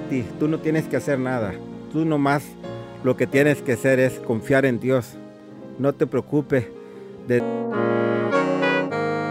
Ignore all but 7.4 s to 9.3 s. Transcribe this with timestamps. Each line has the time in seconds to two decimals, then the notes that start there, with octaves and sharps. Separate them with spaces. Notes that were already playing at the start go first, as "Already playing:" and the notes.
Already playing: B2 A#3 C#4
7.71 A#2 G#3 C#4
8.30 D#3 F#3 C#4 A#4 C#5
8.61 G#4 B4
8.89 G#2 D#3 A#3